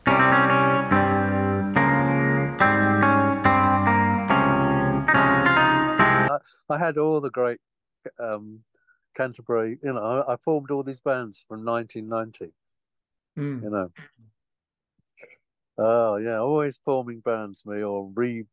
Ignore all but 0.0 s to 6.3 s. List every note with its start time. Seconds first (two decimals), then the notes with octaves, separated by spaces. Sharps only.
0.07 C2 C3 G3 C#4
0.19 C4
0.32 C#4
0.50 C#4
0.91 G2 G3 C4
1.76 C#2 C#3 F3 G#3 A#3
2.60 G#2 G3 C4
3.03 C#4
3.45 G2 G3 C4
3.87 A#3
4.30 C#2 C3 F3 C#4
5.08 D#4
5.14 C#2 C3 F3 G#3 C#4
5.46 F4
5.57 D#4
5.99 C2 C3 F3 G#3 C4